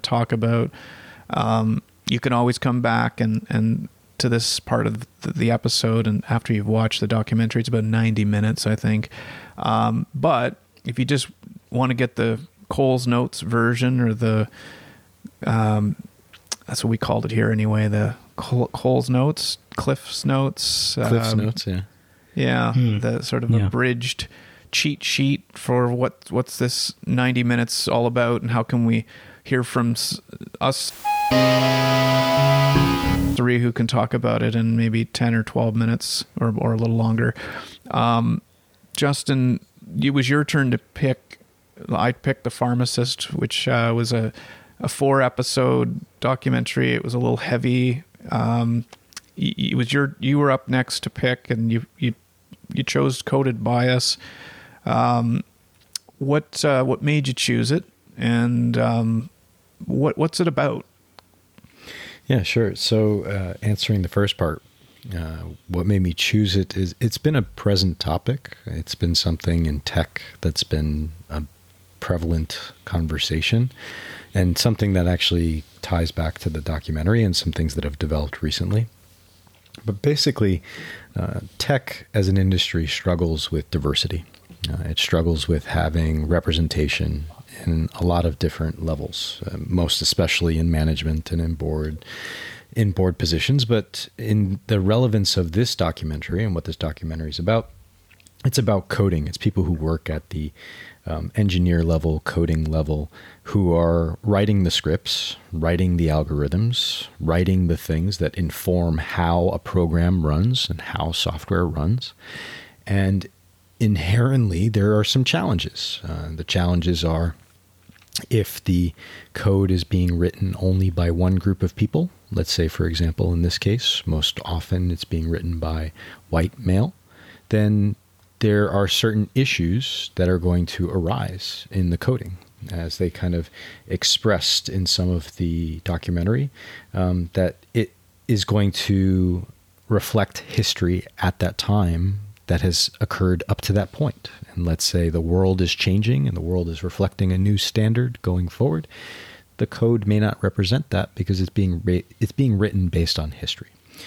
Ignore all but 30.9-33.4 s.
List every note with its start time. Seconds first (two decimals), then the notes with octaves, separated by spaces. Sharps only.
31.04 G#5
31.31 C3 B3 C4 G#4 D#5
31.61 E5
32.37 C#3
32.75 A#1 F3 C#4
33.03 D#1 B1 C#4